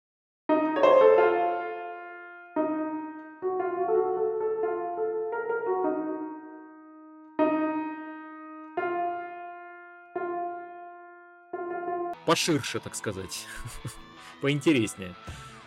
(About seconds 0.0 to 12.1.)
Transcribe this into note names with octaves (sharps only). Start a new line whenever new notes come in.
D#4
C#5
C5
A4
F4
D#4
F#4
F4
F#4
A4
F#4
A4
A4
F4
A4
A#4
A#4
F#4
D#4
D#4
F4
F4
F4
F4
F4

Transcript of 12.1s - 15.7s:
поширше, так сказать, поинтереснее.